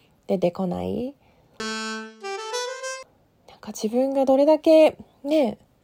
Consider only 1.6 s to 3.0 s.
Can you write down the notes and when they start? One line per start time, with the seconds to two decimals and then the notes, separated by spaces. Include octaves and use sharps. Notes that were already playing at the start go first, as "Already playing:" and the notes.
Already playing: A3
2.23 G4
2.37 A4
2.52 B4
2.67 C5
2.82 C5